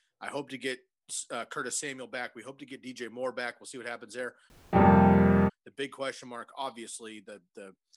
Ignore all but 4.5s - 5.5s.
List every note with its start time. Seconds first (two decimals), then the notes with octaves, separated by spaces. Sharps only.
4.73 F2 C3 G3 A#3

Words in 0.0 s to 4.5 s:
I hope to get uh, Curtis Samuel back. We hope to get DJ Moore back. We'll see what happens there.